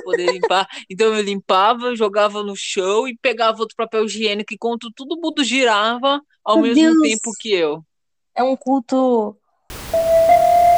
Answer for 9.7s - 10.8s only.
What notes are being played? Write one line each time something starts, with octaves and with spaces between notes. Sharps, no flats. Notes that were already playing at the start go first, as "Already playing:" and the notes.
E5
F5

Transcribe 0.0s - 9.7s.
poder limpar. Então eu limpava, jogava no chão e pegava outro papel higiênico. Enquanto todo mundo girava ao Meu mesmo Deus. tempo que eu. É um culto